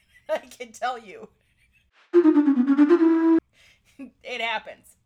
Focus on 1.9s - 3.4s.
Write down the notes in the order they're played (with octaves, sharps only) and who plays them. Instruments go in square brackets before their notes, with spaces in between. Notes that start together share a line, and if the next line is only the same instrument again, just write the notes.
[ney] F4
D#4
D4
C#4
B3
C#4
D4
F4
E4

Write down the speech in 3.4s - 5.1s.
it happens.